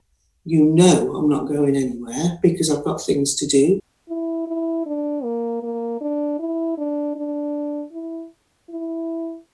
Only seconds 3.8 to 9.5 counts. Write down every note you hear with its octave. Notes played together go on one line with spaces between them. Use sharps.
E4
E4
D4
A#3
A#3
D4
E4
D4
D4
E4
E4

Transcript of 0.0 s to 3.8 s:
You know I'm not going anywhere because I've got things to do.